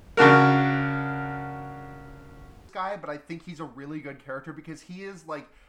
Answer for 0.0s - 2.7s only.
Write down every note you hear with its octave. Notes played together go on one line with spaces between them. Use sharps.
C#3 D4 F#4 A#4